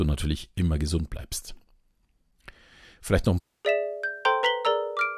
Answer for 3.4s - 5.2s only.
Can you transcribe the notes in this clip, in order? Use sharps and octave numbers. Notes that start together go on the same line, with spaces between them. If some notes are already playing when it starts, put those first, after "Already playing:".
G#4 D5 E5 E7
G6
A4 C5 G5 A#5 C6 G6
B4 A#5 B6 F#7 G7
G#4 A#4 D5 A#5 E6
D6 F6 D7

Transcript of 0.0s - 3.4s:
natürlich immer gesund bleibst. Vielleicht noch ein